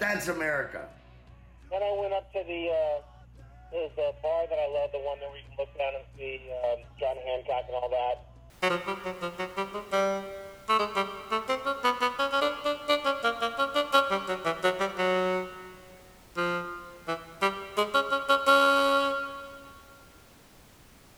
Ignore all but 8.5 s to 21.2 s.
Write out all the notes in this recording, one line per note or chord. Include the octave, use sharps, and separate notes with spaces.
F#3
F3
G3
F#3
F3
F#3
G3
G#3
G3
A3
G#3
G3
A3
C4
C#4
B3
B3
C#4
C#4
D4
D4
D4
C#4
A#3
A#3
C#4
D4
C#4
G3
F#3
E3
F#3
G3
F#3
F3
E3
G3
G#3
C#4
C#4
C#4
C#4